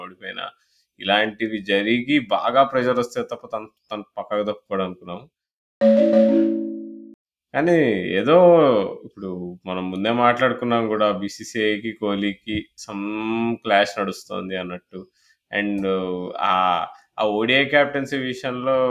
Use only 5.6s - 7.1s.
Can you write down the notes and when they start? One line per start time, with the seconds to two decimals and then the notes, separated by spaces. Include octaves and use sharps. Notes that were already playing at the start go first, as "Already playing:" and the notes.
5.81 A3 C#5
5.97 C#4 E4 D5
6.13 A3 C#5
6.28 C#4 E4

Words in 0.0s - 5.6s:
ఓడిపోయినా ఇలాంటివి జరిగి బాగా ప్రెషర్ వస్తే తప్ప తను తను పక్కకు తప్పుకోవడం అనుకున్నాం